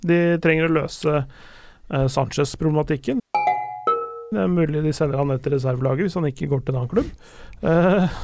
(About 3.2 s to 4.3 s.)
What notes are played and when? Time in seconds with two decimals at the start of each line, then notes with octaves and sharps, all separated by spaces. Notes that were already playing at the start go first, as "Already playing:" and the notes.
3.35 G#5
3.47 F#5
3.87 A#4